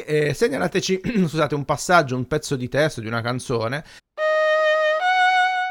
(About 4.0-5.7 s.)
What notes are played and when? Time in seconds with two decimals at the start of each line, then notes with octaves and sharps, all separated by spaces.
4.19 D#5
5.02 F#5